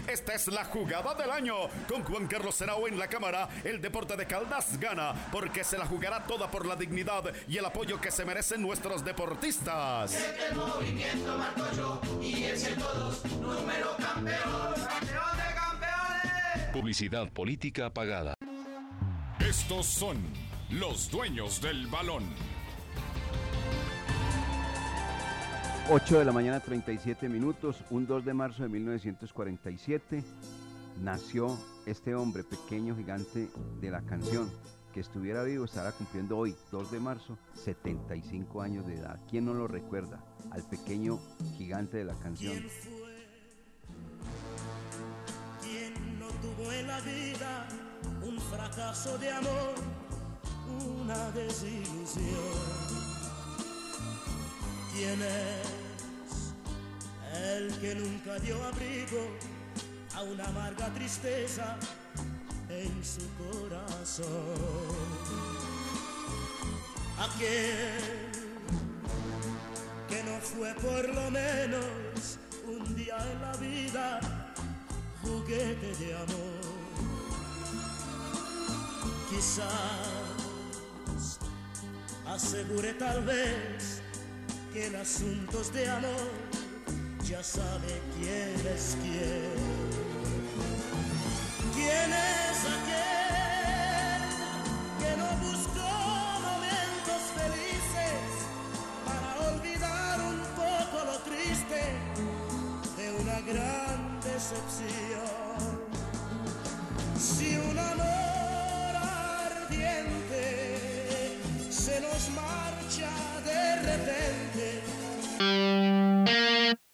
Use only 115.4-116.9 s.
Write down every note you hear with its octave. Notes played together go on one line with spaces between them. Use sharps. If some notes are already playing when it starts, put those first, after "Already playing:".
Already playing: G3
A#3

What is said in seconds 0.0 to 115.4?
Esta es la jugada del año. Con Juan Carlos Senao en la cámara, el deporte de Caldas gana, porque se la jugará toda por la dignidad y el apoyo que se merecen nuestros deportistas. El movimiento marco yo y el 102, número campeón. ¡Campeón de campeones! Publicidad política pagada. Estos son los dueños del balón. 8 de la mañana 37 minutos, un 2 de marzo de 1947, nació este hombre pequeño gigante de la canción. Que estuviera vivo estará cumpliendo hoy, 2 de marzo, 75 años de edad. ¿Quién no lo recuerda? Al pequeño gigante de la canción. ¿Quién no tuvo en la vida un fracaso de amor, una desilusión? ¿Quién es el que nunca dio abrigo a una amarga tristeza en su corazón? Aquel que no fue por lo menos un día en la vida juguete de amor. Quizás asegure tal vez que en asuntos de amor ya sabe quién es quién. ¿Quién es aquel que no buscó momentos felices para olvidar un poco lo triste de una gran decepción? Si un amor ardiente se nos marcha repente,